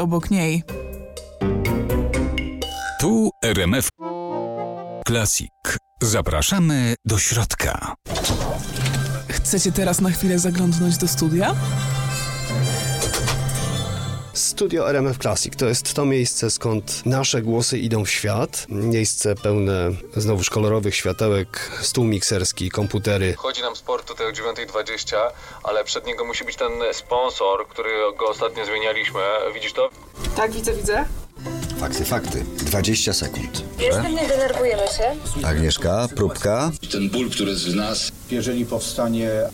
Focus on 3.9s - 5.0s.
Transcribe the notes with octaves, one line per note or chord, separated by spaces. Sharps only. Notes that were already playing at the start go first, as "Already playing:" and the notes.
F3 E4
A#2 D#4
F3 G#4
G4
A#2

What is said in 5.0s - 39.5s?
Classic. Zapraszamy do środka. Chcecie teraz na chwilę zaglądnąć do studia? Studio RMF Classic to jest to miejsce, skąd nasze głosy idą w świat. Miejsce pełne znowuż kolorowych światełek, stół mikserski, komputery. Chodzi nam sport tutaj o 9.20, ale przed niego musi być ten sponsor, który go ostatnio zmienialiśmy. Widzisz to? Tak, widzę, widzę. Fakty, fakty. 20 sekund. Jestem, nie denerwujemy się. Agnieszka, próbka. Ten ból, który jest w nas. Jeżeli powstanie